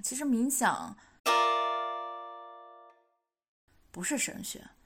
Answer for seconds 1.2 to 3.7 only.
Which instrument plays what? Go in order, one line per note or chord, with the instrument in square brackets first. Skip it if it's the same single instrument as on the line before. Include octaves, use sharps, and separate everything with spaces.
[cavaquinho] F4 A#4 D5 E5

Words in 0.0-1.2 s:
其实冥想